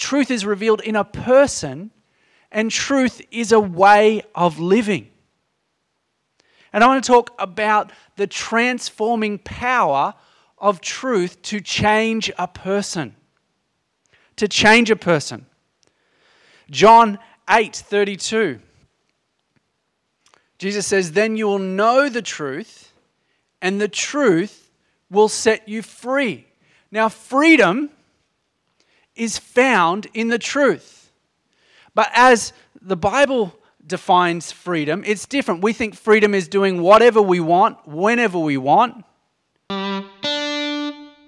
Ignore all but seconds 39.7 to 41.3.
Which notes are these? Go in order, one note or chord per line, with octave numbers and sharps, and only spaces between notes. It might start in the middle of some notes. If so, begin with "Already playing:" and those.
Already playing: G3
D4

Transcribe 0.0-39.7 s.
truth is revealed in a person, and truth is a way of living. And I want to talk about the transforming power of truth to change a person. To change a person. John 8 32. Jesus says, Then you will know the truth, and the truth will set you free. Now, freedom is found in the truth. But as the Bible defines freedom, it's different. We think freedom is doing whatever we want, whenever we want,